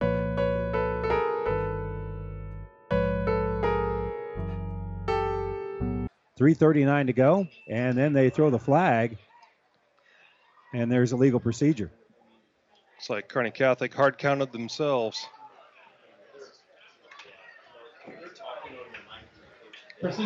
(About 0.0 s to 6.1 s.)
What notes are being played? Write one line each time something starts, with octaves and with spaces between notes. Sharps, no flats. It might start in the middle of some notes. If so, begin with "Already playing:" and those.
C2 A#2 F3 A#3 B4 C#5
B4 C#5
A4 B4
A4
G#4 A#4
G1 G2 D#3 A4 B4
A#1 G#2 F3 G#3 B4 C#5
A4 B4
G#4 A#4
F#1 F#2 C#3 E3
G4 A4
B1 A2 F#3 B3